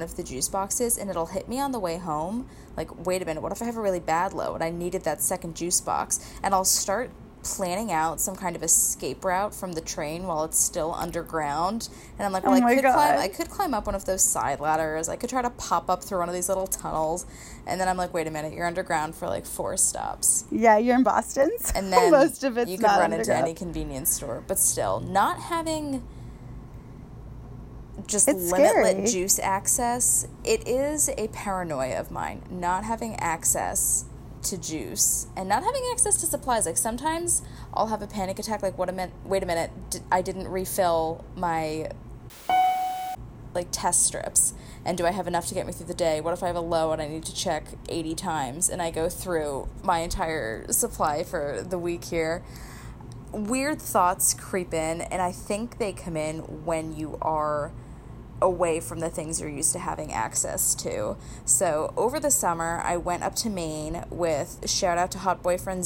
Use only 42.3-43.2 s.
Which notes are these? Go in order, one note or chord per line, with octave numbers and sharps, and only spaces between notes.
F#5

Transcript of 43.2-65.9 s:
like test strips. And do I have enough to get me through the day? What if I have a low and I need to check 80 times and I go through my entire supply for the week here? Weird thoughts creep in, and I think they come in when you are away from the things you're used to having access to. So over the summer, I went up to Maine with shout out to hot boyfriend